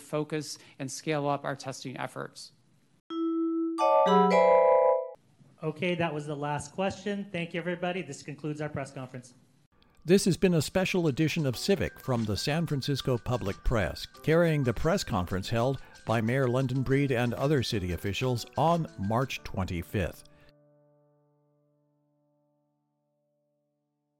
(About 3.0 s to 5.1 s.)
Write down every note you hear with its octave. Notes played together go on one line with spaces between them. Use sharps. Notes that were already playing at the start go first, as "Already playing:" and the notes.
E4
C#5 D#5 F#5 A5 D6
F#3 G4 G#4 F#5 B5 E6
B4 C5 D5 E5 G#5 B5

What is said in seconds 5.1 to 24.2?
Okay, that was the last question. Thank you, everybody. This concludes our press conference. This has been a special edition of Civic from the San Francisco Public Press, carrying the press conference held by Mayor London Breed and other city officials on March 25th.